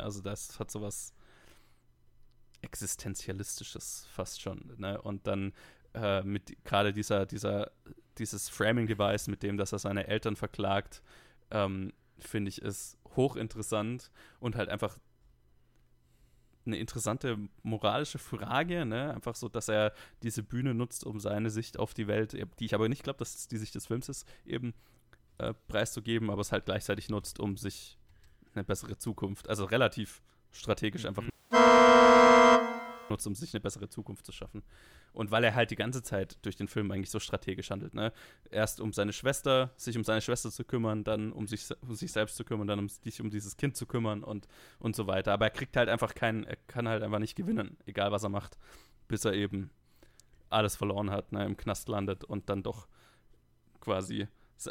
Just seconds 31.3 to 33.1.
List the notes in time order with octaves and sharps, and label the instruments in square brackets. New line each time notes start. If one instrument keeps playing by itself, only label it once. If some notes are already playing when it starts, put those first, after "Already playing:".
[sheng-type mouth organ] A#3 B3 E5 C6 G6